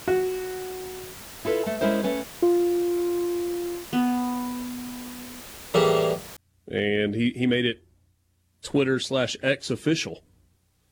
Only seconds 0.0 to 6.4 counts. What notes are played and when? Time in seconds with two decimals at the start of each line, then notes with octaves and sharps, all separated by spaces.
0.08 F#4
1.45 E4 F4 A4 B4
1.66 A3
1.81 G#3 C#4 E4 A#4 C5
2.03 A3 C#4 B4
2.42 F4
3.93 B3
5.74 A2 E3 G3 A#3 G#4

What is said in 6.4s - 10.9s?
and he, he made it Twitter slash X official.